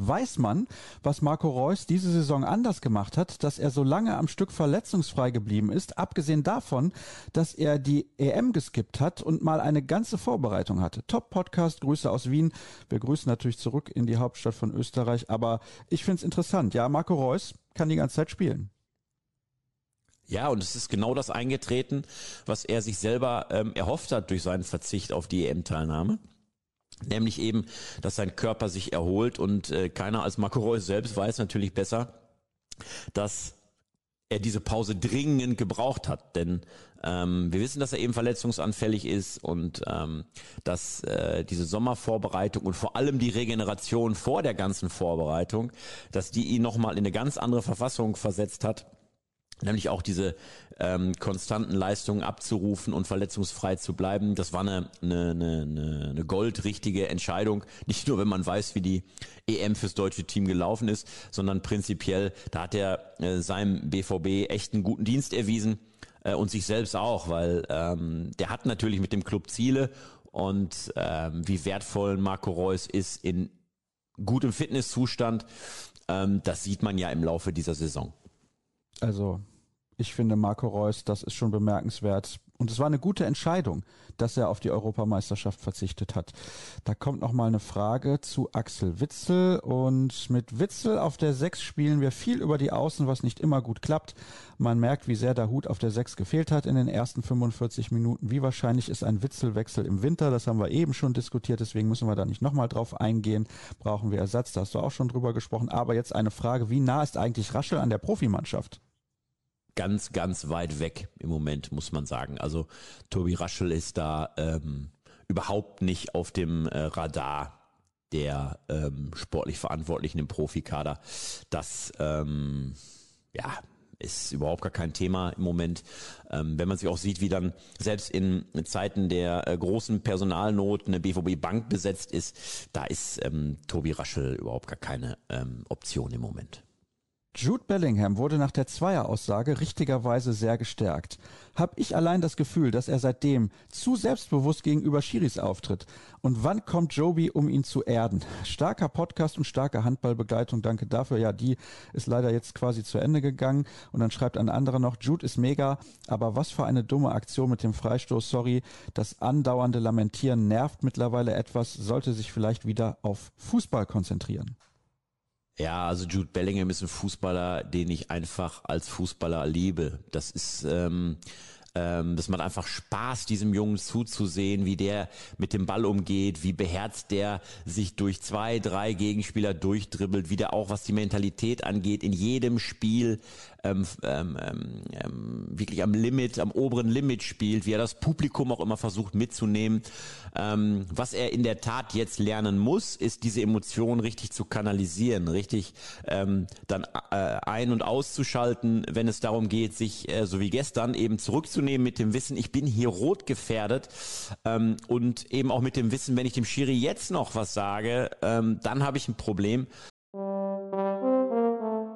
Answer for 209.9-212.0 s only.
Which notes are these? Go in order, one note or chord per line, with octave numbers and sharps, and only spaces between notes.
G3
G3
C4
A#3
A3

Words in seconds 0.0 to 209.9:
Weiß man, was Marco Reus diese Saison anders gemacht hat, dass er so lange am Stück verletzungsfrei geblieben ist, abgesehen davon, dass er die EM geskippt hat und mal eine ganze Vorbereitung hatte. Top Podcast, Grüße aus Wien. Wir grüßen natürlich zurück in die Hauptstadt von Österreich, aber ich finde es interessant. Ja, Marco Reus kann die ganze Zeit spielen. Ja, und es ist genau das eingetreten, was er sich selber ähm, erhofft hat durch seinen Verzicht auf die EM-Teilnahme. Nämlich eben, dass sein Körper sich erholt und äh, keiner als Marco selbst weiß natürlich besser, dass er diese Pause dringend gebraucht hat. Denn ähm, wir wissen, dass er eben verletzungsanfällig ist und ähm, dass äh, diese Sommervorbereitung und vor allem die Regeneration vor der ganzen Vorbereitung, dass die ihn nochmal in eine ganz andere Verfassung versetzt hat nämlich auch diese ähm, konstanten Leistungen abzurufen und verletzungsfrei zu bleiben. Das war eine, eine, eine, eine goldrichtige Entscheidung. Nicht nur, wenn man weiß, wie die EM fürs deutsche Team gelaufen ist, sondern prinzipiell, da hat er äh, seinem BVB echt einen guten Dienst erwiesen äh, und sich selbst auch, weil ähm, der hat natürlich mit dem Club Ziele und ähm, wie wertvoll Marco Reus ist in gutem Fitnesszustand, ähm, das sieht man ja im Laufe dieser Saison. Also ich finde Marco Reus, das ist schon bemerkenswert. Und es war eine gute Entscheidung, dass er auf die Europameisterschaft verzichtet hat. Da kommt noch mal eine Frage zu Axel Witzel. Und mit Witzel auf der Sechs spielen wir viel über die Außen, was nicht immer gut klappt. Man merkt, wie sehr der Hut auf der Sechs gefehlt hat in den ersten 45 Minuten. Wie wahrscheinlich ist ein Witzelwechsel im Winter? Das haben wir eben schon diskutiert, deswegen müssen wir da nicht nochmal drauf eingehen. Brauchen wir Ersatz? Da hast du auch schon drüber gesprochen. Aber jetzt eine Frage, wie nah ist eigentlich Raschel an der Profimannschaft? Ganz, ganz weit weg im Moment, muss man sagen. Also Tobi Raschel ist da ähm, überhaupt nicht auf dem äh, Radar der ähm, sportlich Verantwortlichen im Profikader. Das ähm, ja ist überhaupt gar kein Thema im Moment. Ähm, wenn man sich auch sieht, wie dann selbst in Zeiten der äh, großen Personalnot eine BVB Bank besetzt ist, da ist ähm, Tobi Raschel überhaupt gar keine ähm, Option im Moment. Jude Bellingham wurde nach der Zweieraussage richtigerweise sehr gestärkt. Hab ich allein das Gefühl, dass er seitdem zu selbstbewusst gegenüber Schiris auftritt. Und wann kommt Joby, um ihn zu erden? Starker Podcast und starke Handballbegleitung, danke dafür. Ja, die ist leider jetzt quasi zu Ende gegangen. Und dann schreibt ein anderer noch, Jude ist mega, aber was für eine dumme Aktion mit dem Freistoß, sorry. Das andauernde Lamentieren nervt mittlerweile etwas, sollte sich vielleicht wieder auf Fußball konzentrieren. Ja, also Jude Bellingham ist ein Fußballer, den ich einfach als Fußballer liebe. Das ist ähm, ähm, das macht einfach Spaß, diesem Jungen zuzusehen, wie der mit dem Ball umgeht, wie beherzt der sich durch zwei, drei Gegenspieler durchdribbelt, wie der auch, was die Mentalität angeht, in jedem Spiel ähm, ähm, ähm, wirklich am Limit, am oberen Limit spielt, wie er das Publikum auch immer versucht mitzunehmen. Ähm, was er in der Tat jetzt lernen muss, ist diese Emotionen richtig zu kanalisieren, richtig ähm, dann äh, ein- und auszuschalten, wenn es darum geht, sich äh, so wie gestern eben zurückzunehmen mit dem Wissen, ich bin hier rot gefährdet ähm, und eben auch mit dem Wissen, wenn ich dem Schiri jetzt noch was sage, ähm, dann habe ich ein Problem.